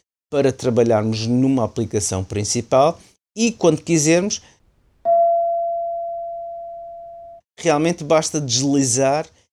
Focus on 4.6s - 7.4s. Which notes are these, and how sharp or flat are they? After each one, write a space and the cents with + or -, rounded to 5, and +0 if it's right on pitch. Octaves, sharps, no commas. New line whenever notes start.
F5 -45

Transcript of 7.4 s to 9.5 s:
realmente basta deslizar